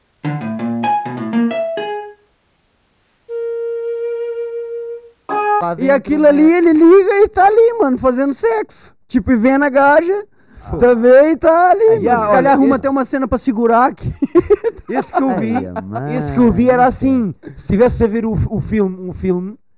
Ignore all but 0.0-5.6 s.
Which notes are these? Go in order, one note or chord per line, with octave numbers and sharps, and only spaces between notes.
D3
A2
A#2
G#5
B2
A2
A#3
E5
G#4
A#4
G#4 G#5 D#6